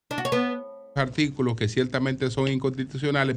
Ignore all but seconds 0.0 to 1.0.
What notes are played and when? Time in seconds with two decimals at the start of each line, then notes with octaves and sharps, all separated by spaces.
0.11 D4
0.18 F#4
0.25 C#5
0.32 B3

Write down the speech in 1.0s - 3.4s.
artículos que ciertamente son inconstitucionales,